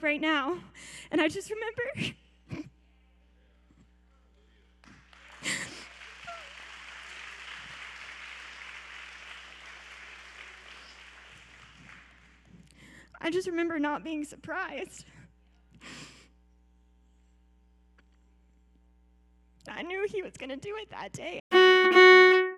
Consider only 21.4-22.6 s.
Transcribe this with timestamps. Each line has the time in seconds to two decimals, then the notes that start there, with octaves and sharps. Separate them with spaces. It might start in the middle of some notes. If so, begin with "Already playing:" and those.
21.52 F#4
21.92 F#4